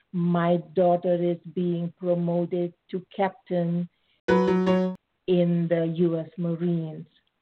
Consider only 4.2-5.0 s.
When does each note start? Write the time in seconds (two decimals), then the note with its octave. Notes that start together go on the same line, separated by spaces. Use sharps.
4.28 F#3 B4
4.47 F#3
4.66 F#3 C#5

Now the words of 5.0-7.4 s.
in the U.S. Marines.